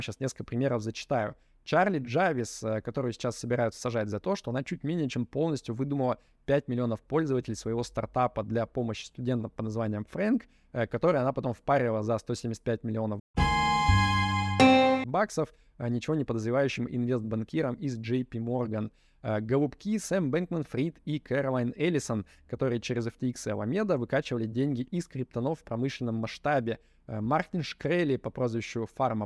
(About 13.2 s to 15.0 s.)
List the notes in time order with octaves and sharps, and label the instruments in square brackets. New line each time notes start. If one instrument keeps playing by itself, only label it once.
[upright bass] D#3 A3 [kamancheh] G#5 C6
[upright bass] G2
[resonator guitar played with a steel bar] C4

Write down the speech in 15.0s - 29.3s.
баксов э, ничего не подозревающим инвестбанкирам из JP Morgan. Э, голубки Сэм Бэнкман Фрид и Кэролайн Эллисон, которые через FTX и Alameda выкачивали деньги из криптонов в промышленном масштабе. Мартин Шкрелли по прозвищу Фарма